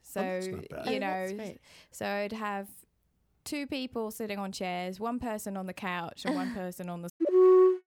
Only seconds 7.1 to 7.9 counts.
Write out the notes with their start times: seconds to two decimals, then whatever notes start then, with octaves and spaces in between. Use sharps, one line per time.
7.20 E4
7.26 D5
7.31 F#4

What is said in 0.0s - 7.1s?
So, Oh, that's not bad. you Oh, that's know, great. so I'd have two people sitting on chairs, one person on the couch, and one person on the